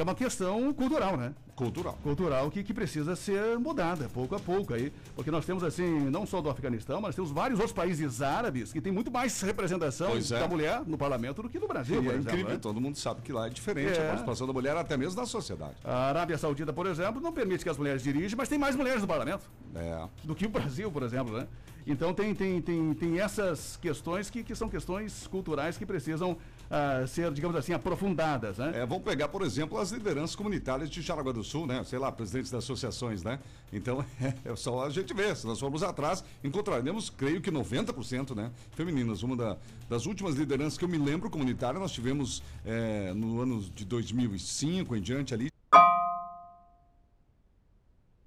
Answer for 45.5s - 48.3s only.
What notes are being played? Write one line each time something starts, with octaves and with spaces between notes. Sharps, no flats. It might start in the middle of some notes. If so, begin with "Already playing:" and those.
F5 G#5 C6 D6 D#6